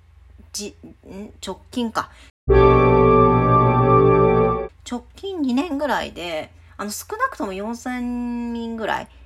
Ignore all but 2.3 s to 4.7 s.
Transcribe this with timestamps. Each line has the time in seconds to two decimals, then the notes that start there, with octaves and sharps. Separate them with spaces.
2.47 A#1 B2 G4 A4 C#5 D6